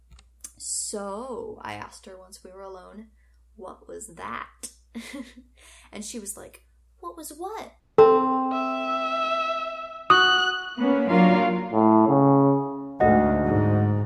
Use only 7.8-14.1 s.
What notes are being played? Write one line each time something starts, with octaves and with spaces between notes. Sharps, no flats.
C4 A4
E5
F#4 D#6 F#6
A#3 B3 C#4
F#3 A#3 D4 F4 A#4 F5
A2
C#3
D2 G#2 F#4 D#5 F#5
G#2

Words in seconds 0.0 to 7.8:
So, I asked her once we were alone, what was that? and she was like, What was what?